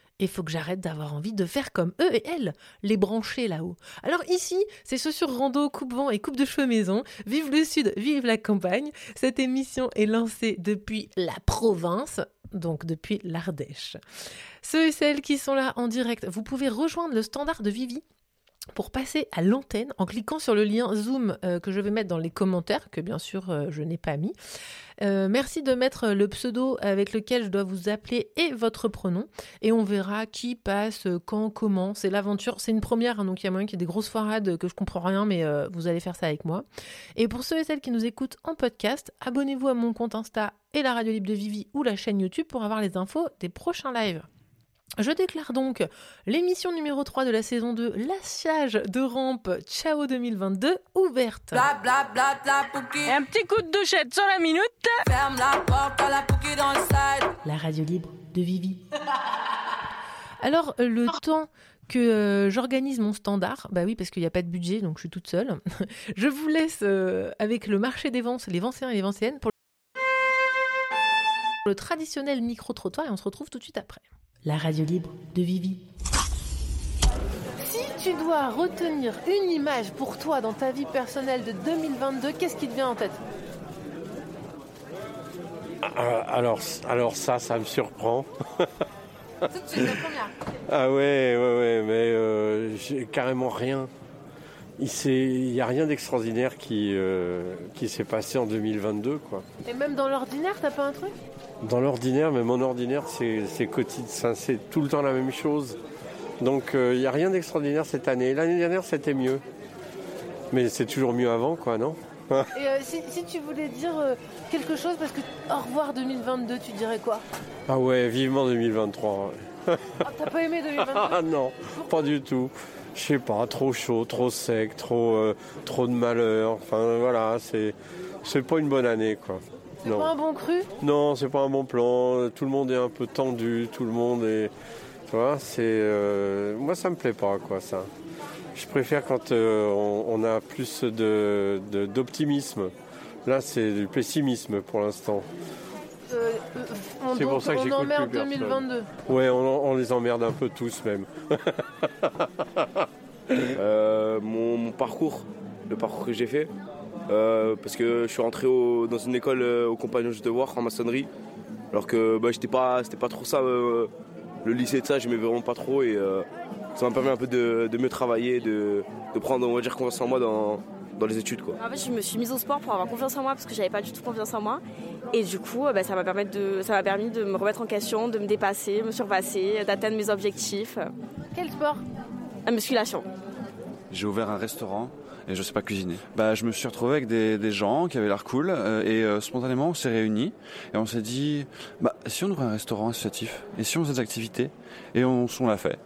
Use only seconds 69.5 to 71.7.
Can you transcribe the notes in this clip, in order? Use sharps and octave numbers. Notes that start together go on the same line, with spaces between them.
C5
A5